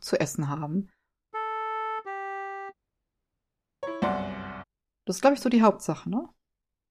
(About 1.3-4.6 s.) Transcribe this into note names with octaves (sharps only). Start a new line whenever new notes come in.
A4
G4
E4 C#5
G1 C2 F#2 D5 F#5 C6